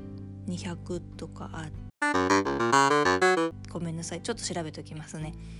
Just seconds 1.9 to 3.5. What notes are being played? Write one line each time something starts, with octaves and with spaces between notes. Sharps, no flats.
D4
F#2
G2
C#2
A#2
C#3
D3
F#2
F#3
E3